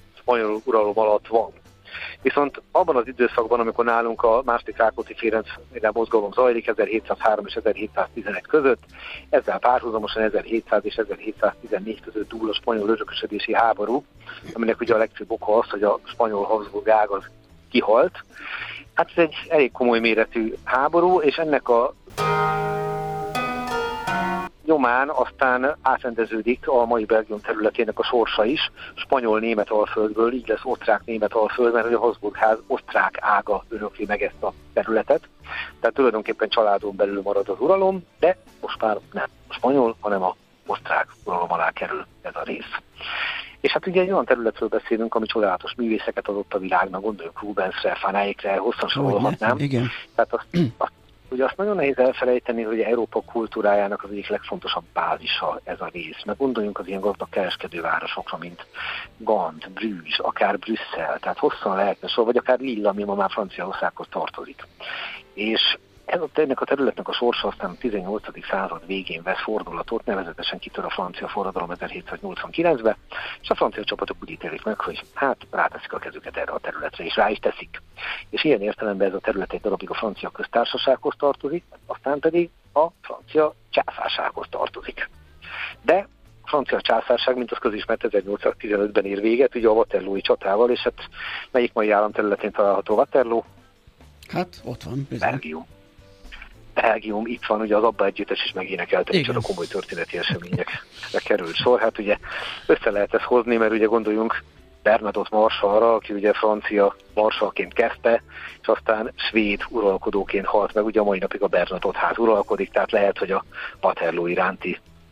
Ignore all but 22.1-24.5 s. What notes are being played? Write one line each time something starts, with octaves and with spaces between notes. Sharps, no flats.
D#3 G#3 D#4
B3
A#4 A5
F#3 C#4 F4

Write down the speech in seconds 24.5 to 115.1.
nyomán aztán átrendeződik a mai Belgium területének a sorsa is, spanyol-német alföldből, így lesz osztrák-német alföld, mert a Habsburgház osztrák ága örökli meg ezt a területet. Tehát tulajdonképpen családon belül marad az uralom, de most már nem a spanyol, hanem a osztrák uralom alá kerül ez a rész. És hát ugye egy olyan területről beszélünk, ami csodálatos művészeket adott a világnak, gondoljuk Rubensre, Fanáikre, hosszan sorolhatnám. Igen. Tehát azt, azt Ugye azt nagyon nehéz elfelejteni, hogy Európa kultúrájának az egyik legfontosabb bázisa ez a rész. Meg gondoljunk az ilyen gazdag kereskedővárosokra, mint Gand, Brügge, akár Brüsszel, tehát hosszan lehetne szó, vagy akár Lille, ami ma már Franciaországhoz tartozik. És ez a, ennek a területnek a sorsa aztán a 18. század végén vesz fordulatot, nevezetesen kitör a francia forradalom 1789-be, és a francia csapatok úgy ítélik meg, hogy hát ráteszik a kezüket erre a területre, és rá is teszik. És ilyen értelemben ez a terület egy darabig a francia köztársasághoz tartozik, aztán pedig a francia császársághoz tartozik. De a francia császárság, mint az közismert 1815-ben ér véget, ugye a Waterloo-i csatával, és hát melyik mai állam területén található Waterloo? Hát ott van. Bizony. Belgium. Belgium, itt van ugye az Abba együttes is megénekelte, a komoly történeti eseményekre került sor. Hát ugye össze lehet ezt hozni, mert ugye gondoljunk Bernadotte marsalra, aki ugye francia marsalként kezdte, és aztán svéd uralkodóként halt meg, ugye a mai napig a Bernadotte ház uralkodik, tehát lehet, hogy a Waterloo iránti